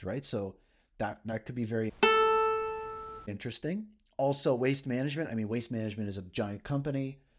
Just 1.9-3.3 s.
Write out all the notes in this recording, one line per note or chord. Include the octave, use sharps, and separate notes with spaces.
A4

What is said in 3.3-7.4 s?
interesting. Also, waste management. I mean, waste management is a giant company.